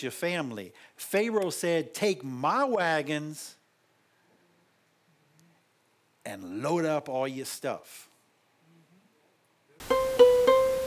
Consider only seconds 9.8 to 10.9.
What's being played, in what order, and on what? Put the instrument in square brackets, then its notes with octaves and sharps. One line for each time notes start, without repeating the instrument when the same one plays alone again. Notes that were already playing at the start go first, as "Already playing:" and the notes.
[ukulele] C5
B4
C5